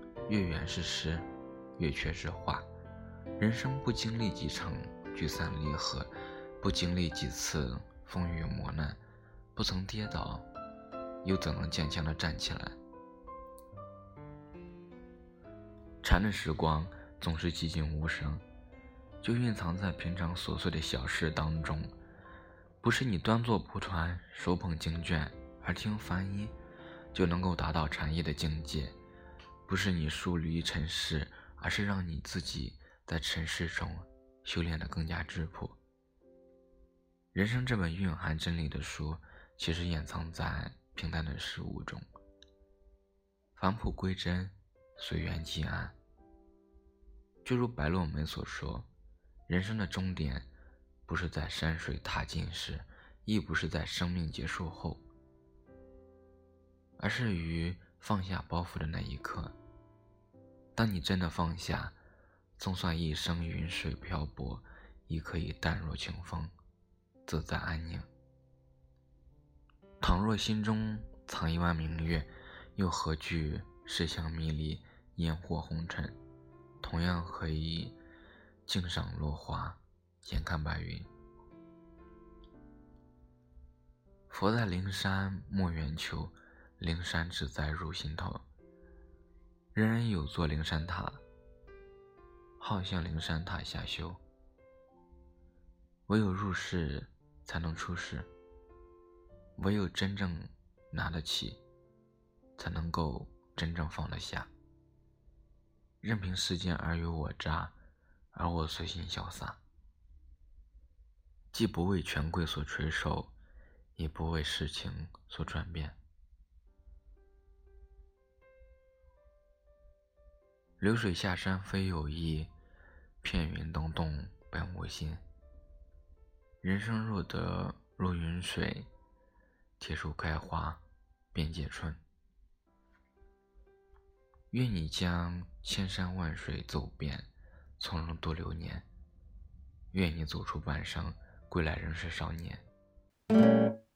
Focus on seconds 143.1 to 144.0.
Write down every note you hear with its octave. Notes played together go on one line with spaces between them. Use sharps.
A#2 G3 A3 C#4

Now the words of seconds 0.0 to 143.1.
月圆是诗，月缺是画。人生不经历几场聚散离合，不经历几次风雨磨难。不曾跌倒，又怎能坚强的站起来？禅的时光总是寂静无声，就蕴藏在平常琐碎的小事当中。不是你端坐蒲团，手捧经卷，耳听梵音，就能够达到禅意的境界；不是你疏离尘世，而是让你自己在尘世中修炼的更加质朴。人生这本蕴含真理的书，其实掩藏在平淡的事物中。返璞归真，随缘即安。就如白落梅所说，人生的终点，不是在山水踏尽时，亦不是在生命结束后，而是于放下包袱的那一刻。当你真的放下，纵算一生云水漂泊，亦可以淡若清风，自在安宁。倘若心中藏一弯明月，又何惧世相迷离，烟火红尘？同样可以静赏落花，眼看白云。佛在灵山莫远求，灵山只在入心头。人人有座灵山塔，好向灵山塔下修。唯有入世，才能出世；唯有真正拿得起，才能够。真正放得下，任凭世间尔虞我诈，而我随心潇洒，既不为权贵所垂首，也不为世情所转变。流水下山非有意，片云动动本无心。人生若得如云水，铁树开花便结春。愿你将千山万水走遍，从容度流年。愿你走出半生，归来仍是少年。